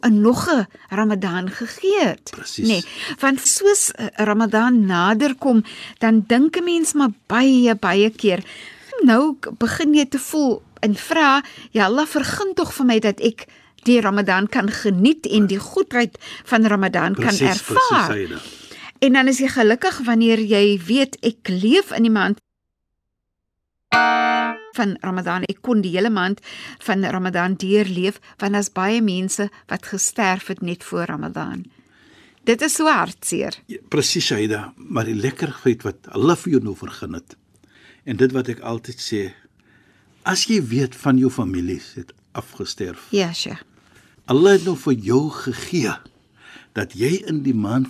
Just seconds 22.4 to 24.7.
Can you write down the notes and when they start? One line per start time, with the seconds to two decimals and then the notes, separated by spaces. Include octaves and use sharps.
23.93 A#3 D#4 A4 F#5 F#6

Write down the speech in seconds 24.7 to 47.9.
van Ramadan. Ek kon die hele maand van Ramadan deurleef want daar's baie mense wat gesterf het net voor Ramadan. Dit is so hartseer. Ja, Presies, Saida, maar die lekkerheid wat Allah vir jou nou vergun het. En dit wat ek altyd sê, as jy weet van jou familie het afgesterf. Ja, Sheikh. Allah het nou vir jou gegee dat jy in die maand